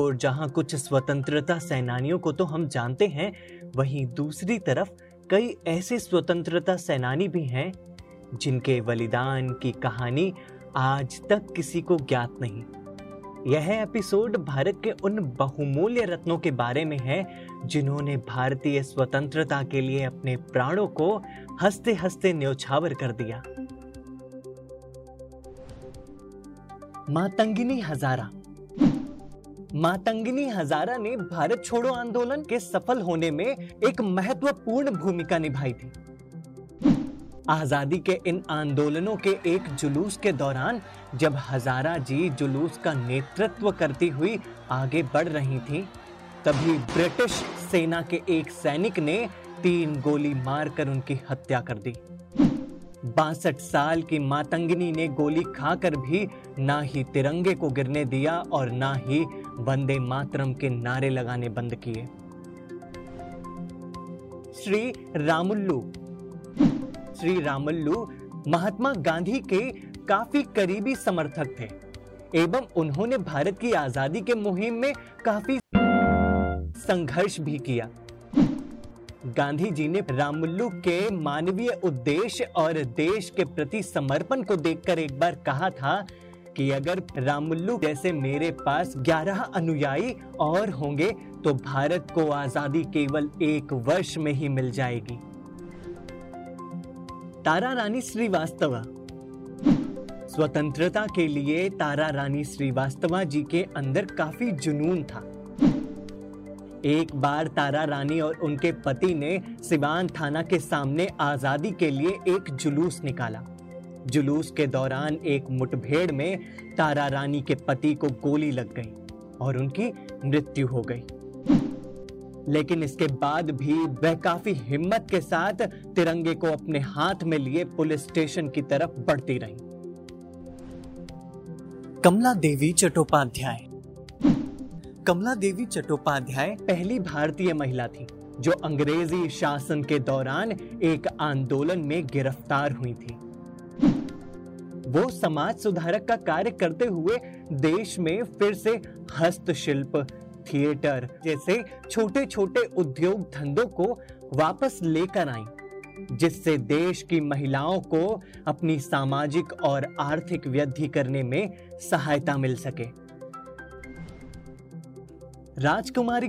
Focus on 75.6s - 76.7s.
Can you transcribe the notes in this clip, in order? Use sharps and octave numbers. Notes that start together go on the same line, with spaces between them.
F#2 G3 G#3 A#3 B3 F5
D#2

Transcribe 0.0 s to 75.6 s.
और जहाँ कुछ स्वतंत्रता सेनानियों को तो हम जानते हैं, वहीं दूसरी तरफ़ कई ऐसे स्वतंत्रता सेनानी भी हैं, जिनके बलिदान की कहानी आज तक किसी को ज्ञात नहीं। यह एपिसोड भारत के उन बहुमूल्य रत्नों के बारे में है, जिन्होंने भारतीय स्वतंत्रता के लिए अपने प्राणों को हँसते हँसते न्यौछावर कर दिया। मातंगिनी हजारा। मातंगिनी हजारा ने भारत छोड़ो आंदोलन के सफल होने में एक महत्वपूर्ण भूमिका निभाई थी। आज़ादी के इन आंदोलनों के एक जुलूस के दौरान जब हजारा जी जुलूस का नेतृत्व करती हुई आगे बढ़ रही थी, तभी ब्रिटिश सेना के एक सैनिक ने तीन गोली मारकर उनकी हत्या कर दी। बासठ साल की मातंगिनी ने गोली खाकर भी ना ही तिरंगे को गिरने दिया और ना ही वंदे मातरम के नारे लगाने बंद किए। श्री रामुल्लू श्री रामल्लू महात्मा गांधी के काफ़ी करीबी समर्थक थे, एवं उन्होंने भारत की आज़ादी के मुहिम में काफ़ी